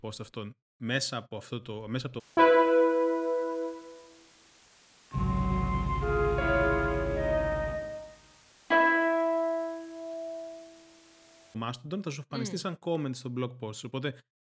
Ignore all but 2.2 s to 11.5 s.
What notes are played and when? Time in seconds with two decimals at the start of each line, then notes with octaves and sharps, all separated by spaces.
2.37 E4 B4
5.14 G#1 C#2 C3 F#3 C6
6.01 F4 G#4
6.38 E4 C#5
7.15 D#4 D#5
8.70 E4 E5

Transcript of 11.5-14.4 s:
το Mastodon, θα σου εμφανιστεί mm. σαν comment στο blog post. Οπότε